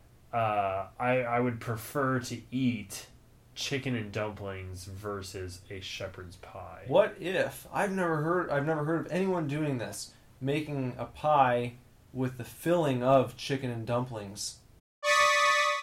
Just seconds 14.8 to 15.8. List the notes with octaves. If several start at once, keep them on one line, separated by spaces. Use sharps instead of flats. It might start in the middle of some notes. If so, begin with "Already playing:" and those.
D5 C#6 D#6 A6 B6